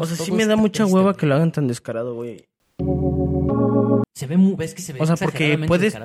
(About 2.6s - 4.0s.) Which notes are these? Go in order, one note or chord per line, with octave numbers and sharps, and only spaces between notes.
D#2 C#3 F#3
A#2 G#3 C#4